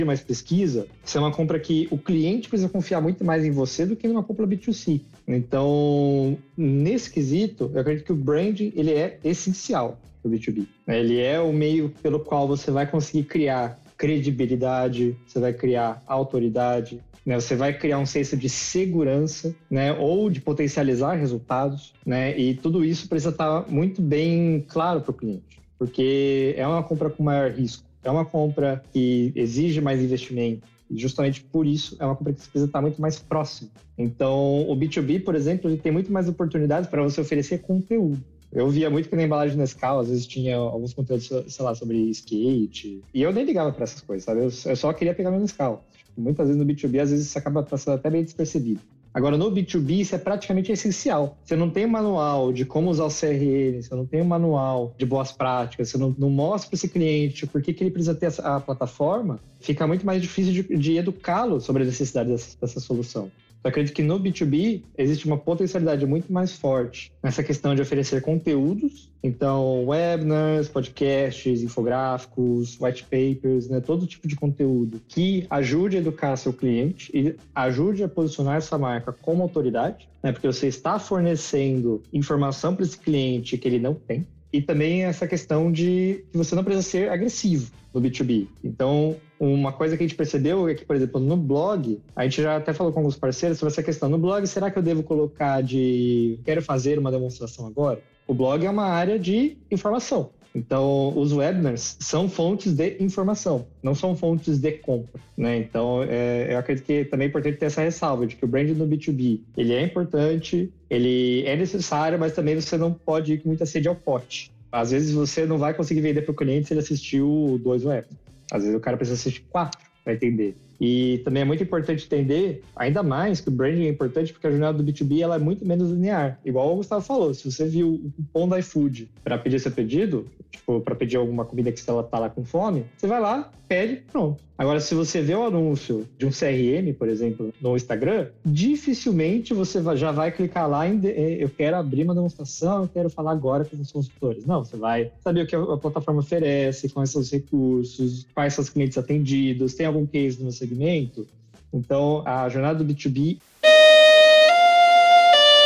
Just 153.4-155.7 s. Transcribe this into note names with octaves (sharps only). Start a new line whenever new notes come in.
D#5
F5
D5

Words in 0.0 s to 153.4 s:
mais pesquisa, isso é uma compra que o cliente precisa confiar muito mais em você do que numa compra B2C. Então, nesse quesito, eu acredito que o branding ele é essencial o B2B. Ele é o meio pelo qual você vai conseguir criar credibilidade, você vai criar autoridade, né? Você vai criar um senso de segurança, né? Ou de potencializar resultados, né? E tudo isso precisa estar muito bem claro para o cliente, porque é uma compra com maior risco, é uma compra que exige mais investimento. E justamente por isso é uma compra que precisa estar muito mais próximo. Então, o B2B, por exemplo, ele tem muito mais oportunidades para você oferecer conteúdo. Eu via muito que na embalagem Nescau, às vezes tinha alguns conteúdos, sei lá, sobre skate. E eu nem ligava para essas coisas, sabe? Eu, eu só queria pegar meu Nescau. Tipo, muitas vezes no B2B, às vezes isso acaba passando até bem despercebido. Agora, no B2B, isso é praticamente essencial. Você não tem manual de como usar o CRM, você não tem um manual de boas práticas, você não, não mostra para esse cliente por que, que ele precisa ter a, plataforma, fica muito mais difícil de, de educá-lo sobre a necessidade dessa, dessa solução. Eu acredito que no B2B existe uma potencialidade muito mais forte nessa questão de oferecer conteúdos, então webinars, podcasts, infográficos, white papers, né, todo tipo de conteúdo que ajude a educar seu cliente e ajude a posicionar essa marca como autoridade, né, porque você está fornecendo informação para esse cliente que ele não tem. E também essa questão de que você não precisa ser agressivo no B2B. Então, uma coisa que a gente percebeu é que, por exemplo, no blog, a gente já até falou com alguns parceiros sobre essa questão. No blog, será que eu devo colocar de quero fazer uma demonstração agora? O blog é uma área de informação. Então, os webinars são fontes de informação, não são fontes de compra, né? Então, é, eu acredito que também é importante ter essa ressalva de que o brand no B2B, ele é importante, ele é necessário, mas também você não pode ir com muita sede ao pote. Às vezes você não vai conseguir vender para o cliente se ele assistiu dois webinars. Às vezes o cara precisa assistir quatro para entender. E também é muito importante entender, ainda mais que o branding é importante porque a jornada do B2B ela é muito menos linear. Igual o Gustavo falou, se você viu o cupom da iFood para pedir seu pedido, tipo, para pedir alguma comida que você tá lá com fome, você vai lá, pede, pronto. Agora, se você vê o anúncio de um CRM, por exemplo, no Instagram, dificilmente você já vai clicar lá em eu quero abrir uma demonstração, eu quero falar agora com os consultores. Não, você vai saber o que a plataforma oferece, quais são os recursos, quais são os clientes atendidos, tem algum case no segmento segmento. Então, a jornada do B2B,